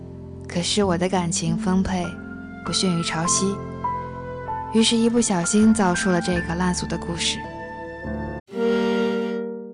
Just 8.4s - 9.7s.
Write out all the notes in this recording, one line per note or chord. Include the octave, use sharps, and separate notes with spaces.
G3 A#3 A#4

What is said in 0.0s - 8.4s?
可是我的感情丰沛，不逊于潮汐，于是，一不小心造出了这个烂俗的故事。